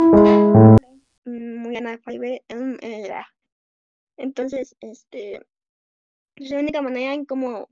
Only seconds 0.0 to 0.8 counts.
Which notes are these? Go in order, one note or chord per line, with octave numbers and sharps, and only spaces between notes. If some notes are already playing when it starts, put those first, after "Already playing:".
Already playing: E4
G#3
A2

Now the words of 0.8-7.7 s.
mm, muy analfabeto. Entonces, este, pues, la única manera en como,